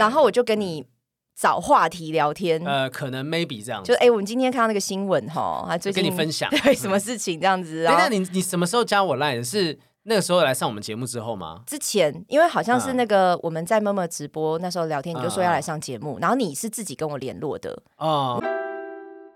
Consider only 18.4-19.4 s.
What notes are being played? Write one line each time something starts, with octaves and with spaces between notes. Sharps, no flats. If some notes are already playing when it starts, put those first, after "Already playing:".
E4 F#4 G4 E5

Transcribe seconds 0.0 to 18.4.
然后我就跟你。找话题聊天，呃，可能 maybe 这样，就哎，我们今天看到那个新闻哈，还最近跟你分享 对什么事情这样子。那你你什么时候加我 line 是那个时候来上我们节目之后吗？之前，因为好像是那个我们在妈妈直播那时候聊天，你就说要来上节目，然后你是自己跟我联络的哦。